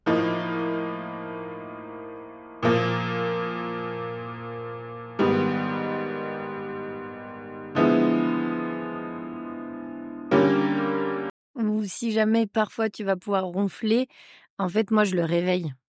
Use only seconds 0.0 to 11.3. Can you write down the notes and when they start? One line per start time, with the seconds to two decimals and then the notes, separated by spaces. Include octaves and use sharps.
0.06 A2 F3 A#3 D#4
2.63 A#2 F3 A#3
5.19 G#2 D#3 G3 B3 D#4
7.75 D3 F3 G#3 B3 E4
10.31 D3 G3 A#3 C#4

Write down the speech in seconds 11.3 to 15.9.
Ou si jamais parfois tu vas pouvoir ronfler, en fait, moi, je le réveille.